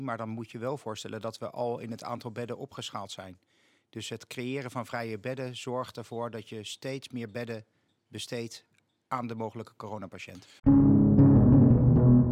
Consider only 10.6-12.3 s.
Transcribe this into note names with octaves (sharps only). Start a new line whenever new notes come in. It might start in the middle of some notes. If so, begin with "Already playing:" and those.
G#1 C#3 C#4
G#2
G#1
G#2 C#3 C#4
G#1 B2 B3
G#2 C#3 C#4
A#3
D#2 B2 B3
D#2
B2 B3
E1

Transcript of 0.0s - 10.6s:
Maar dan moet je wel voorstellen dat we al in het aantal bedden opgeschaald zijn. Dus het creëren van vrije bedden zorgt ervoor dat je steeds meer bedden besteedt aan de mogelijke coronapatiënt.